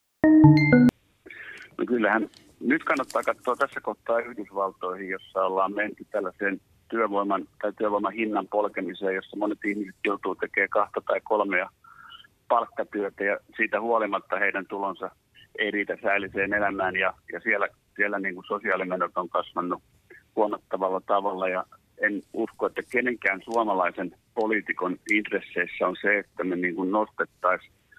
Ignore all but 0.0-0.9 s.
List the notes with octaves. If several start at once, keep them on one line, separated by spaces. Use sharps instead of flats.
D#4
D3
C7
B3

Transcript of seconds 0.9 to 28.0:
No kyllähän nyt kannattaa katsoa tässä kohtaa Yhdysvaltoihin, jossa ollaan menty tällaiseen työvoiman tai työvoiman hinnan polkemiseen, jossa monet ihmiset joutuu tekemään kahta tai kolmea palkkatyötä ja siitä huolimatta heidän tulonsa– ei riitä säälliseen elämään ja, ja siellä, siellä niin kuin sosiaalimenot on kasvanut huomattavalla tavalla ja en usko, että kenenkään suomalaisen poliitikon intresseissä on se, että me niin kuin nostettaisiin